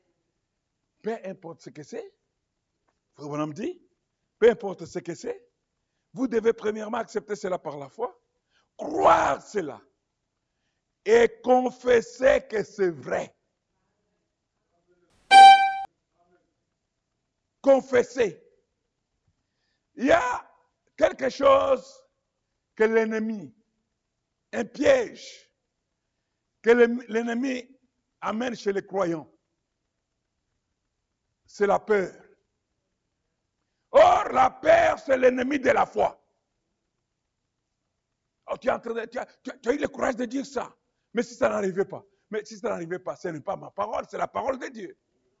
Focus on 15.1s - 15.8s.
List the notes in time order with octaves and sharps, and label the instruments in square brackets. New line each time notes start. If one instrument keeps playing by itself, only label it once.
[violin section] G5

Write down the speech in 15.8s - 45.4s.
Confesser. Il y a quelque chose que l'ennemi, un piège que l'ennemi amène chez les croyants. C'est la peur. Or, la peur, c'est l'ennemi de la foi. Oh, tu, as, tu, as, tu as eu le courage de dire ça. Mais si ça n'arrivait pas, mais si ça n'arrivait pas, ce n'est pas ma parole, c'est la parole de Dieu.